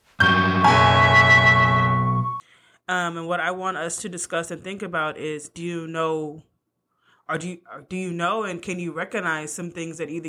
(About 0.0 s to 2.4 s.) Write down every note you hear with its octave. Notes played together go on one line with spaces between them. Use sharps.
G2 F#3 C#6 G6
F#1 B1 E5 G#5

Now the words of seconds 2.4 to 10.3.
Um, and what I want us to discuss and think about is do you know or do you, or do you know and can you recognize some things that either